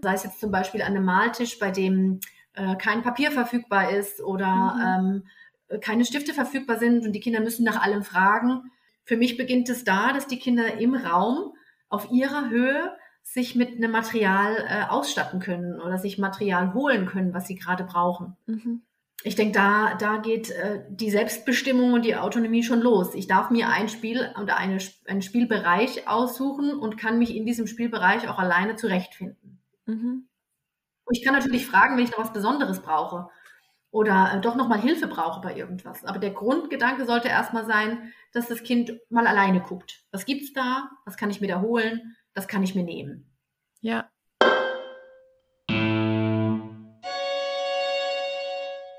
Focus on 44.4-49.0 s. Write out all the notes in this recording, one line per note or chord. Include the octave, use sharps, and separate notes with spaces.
C5
A2
C#5 F#5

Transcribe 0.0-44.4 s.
Sei es jetzt zum Beispiel an einem Maltisch, bei dem äh, kein Papier verfügbar ist oder mhm. ähm, keine Stifte verfügbar sind und die Kinder müssen nach allem fragen. Für mich beginnt es da, dass die Kinder im Raum auf ihrer Höhe sich mit einem Material äh, ausstatten können oder sich Material holen können, was sie gerade brauchen. Mhm. Ich denke, da, da geht äh, die Selbstbestimmung und die Autonomie schon los. Ich darf mir ein Spiel oder eine, einen Spielbereich aussuchen und kann mich in diesem Spielbereich auch alleine zurechtfinden. Mhm. Und ich kann natürlich fragen, wenn ich noch was Besonderes brauche oder äh, doch nochmal Hilfe brauche bei irgendwas. Aber der Grundgedanke sollte erstmal sein, dass das Kind mal alleine guckt. Was gibt's da? Was kann ich mir da holen? Das kann ich mir nehmen. Ja,